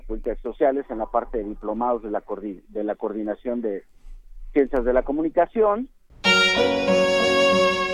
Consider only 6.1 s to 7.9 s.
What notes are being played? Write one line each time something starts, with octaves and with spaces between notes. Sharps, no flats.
F#3 A#4
A#3 C#4 F#4 B4
F#3 C#5
A#3 C#4 F#4
F#3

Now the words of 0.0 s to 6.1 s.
Políticas Sociales, en la parte de diplomados de la, de la Coordinación de Ciencias de la Comunicación,